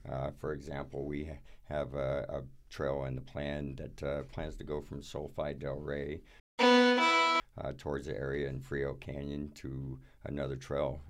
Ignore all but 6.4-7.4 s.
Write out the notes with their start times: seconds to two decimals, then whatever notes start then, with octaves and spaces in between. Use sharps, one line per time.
6.59 B3
6.99 E4